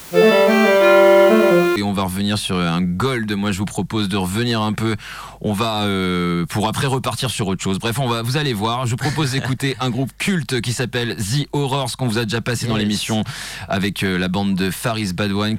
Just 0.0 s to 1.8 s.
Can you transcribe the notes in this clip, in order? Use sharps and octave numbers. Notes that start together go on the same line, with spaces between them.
F3 A4
A3
G3
A3 G4
G3
F4
A3
G3
F3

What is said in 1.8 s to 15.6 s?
et on va revenir sur un gold. Moi, je vous propose de revenir un peu. On va euh, pour après repartir sur autre chose. Bref, on va, vous allez voir. Je vous propose d'écouter un groupe culte qui s'appelle The Horrors qu'on vous a déjà passé dans l'émission avec euh, la bande de Faris Badwan